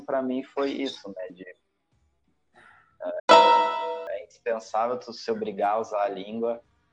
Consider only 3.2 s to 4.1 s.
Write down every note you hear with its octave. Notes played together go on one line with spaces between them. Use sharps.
B4 E5 A#5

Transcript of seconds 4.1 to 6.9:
é indispensável tu se obrigar a usar a língua